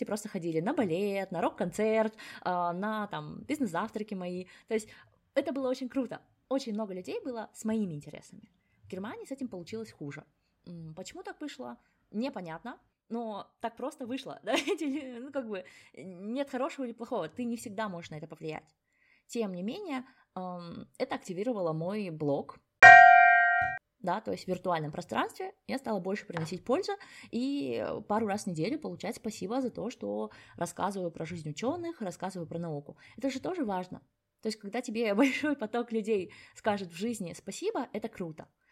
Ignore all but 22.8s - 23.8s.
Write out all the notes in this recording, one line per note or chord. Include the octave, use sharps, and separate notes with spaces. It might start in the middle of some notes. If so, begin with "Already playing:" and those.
F5 F#5 F6 G6 A#6 D7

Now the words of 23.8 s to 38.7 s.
да, то есть в виртуальном пространстве я стала больше приносить пользу и пару раз в неделю получать спасибо за то, что рассказываю про жизнь ученых, рассказываю про науку. Это же тоже важно. То есть, когда тебе большой поток людей скажет в жизни спасибо, это круто.